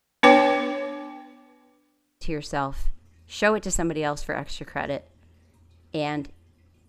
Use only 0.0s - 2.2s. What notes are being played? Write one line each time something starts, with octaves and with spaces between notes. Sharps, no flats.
B3 D4 B4 C#5 G5 D6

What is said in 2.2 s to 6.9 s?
to yourself, show it to somebody else for extra credit, and